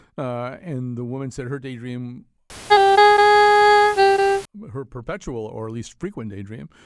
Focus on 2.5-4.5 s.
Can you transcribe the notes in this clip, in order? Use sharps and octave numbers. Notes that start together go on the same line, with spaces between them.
G#4
G4
G#4
G#4
G4
G4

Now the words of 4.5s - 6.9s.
her perpetual or at least frequent daydream